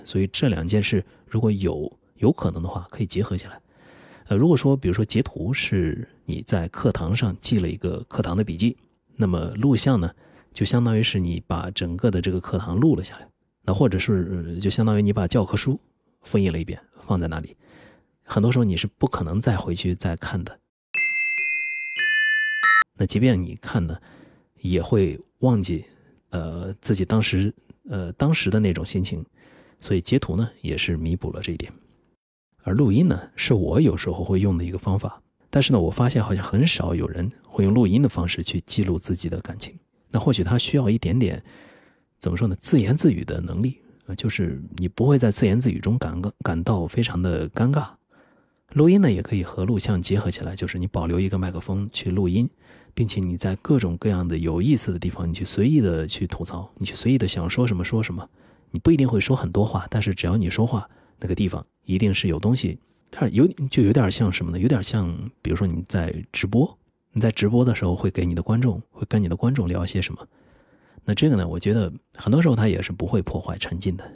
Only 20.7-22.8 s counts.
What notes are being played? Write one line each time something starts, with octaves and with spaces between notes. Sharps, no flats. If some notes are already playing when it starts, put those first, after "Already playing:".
C7 E7
D#7
A6 D#7 F#7
E6 A6 A#6 C7